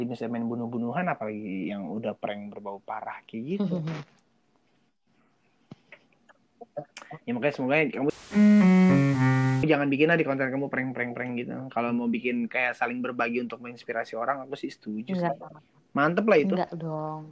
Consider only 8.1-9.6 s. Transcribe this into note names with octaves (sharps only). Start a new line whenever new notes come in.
G#3
F#3
C#3
C3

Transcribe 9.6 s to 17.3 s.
jangan bikin lah di konten kamu prank-prank-prank gitu. Kalau mau bikin kayak saling berbagi untuk menginspirasi orang aku sih setuju sih. Enggak, mantep lah itu. Enggak dong.